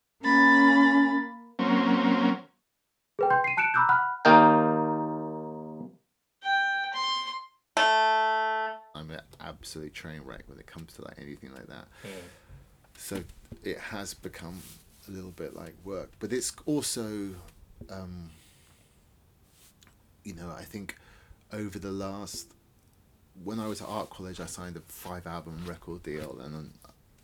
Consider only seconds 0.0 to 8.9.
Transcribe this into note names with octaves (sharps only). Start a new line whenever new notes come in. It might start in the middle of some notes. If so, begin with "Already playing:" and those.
A#3 C#4 B5 A6
F#3 A#3 C4 C#4
G#4 B4 G5
G5 C6 G6
C7 D#7
A5 F#6 C#7 D7 E7
A#5 B5 D6 E6 F#6 G6
F#5 B5 F6 F#6
D#2 A#3 D#4 A#4 G5
G5
C6
A3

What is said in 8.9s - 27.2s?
I'm an absolute train wreck when it comes to like anything like that. Hmm. so it has become a little bit like work but it's also um, you know i think over the last when i was at art college i signed a five album record deal and